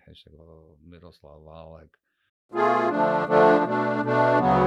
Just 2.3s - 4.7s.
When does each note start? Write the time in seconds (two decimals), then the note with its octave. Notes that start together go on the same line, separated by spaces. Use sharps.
2.52 B2 A3 F4 G#4
2.90 D3 F3 A3 D4
3.26 D3 F3 A3 D4
3.64 B2 A3 D4
4.02 B2 A3 D4
4.39 D2 C#3 F#3 B3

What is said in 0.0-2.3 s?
hej, však Miroslav Válek,